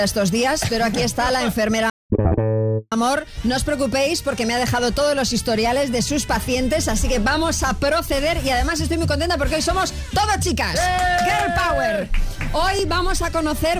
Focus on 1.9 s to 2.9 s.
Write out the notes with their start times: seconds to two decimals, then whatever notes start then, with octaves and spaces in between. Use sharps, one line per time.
2.12 G2
2.18 G#2
2.25 E2
2.31 G2
2.37 A2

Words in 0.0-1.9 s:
estos días, pero aquí está la enfermera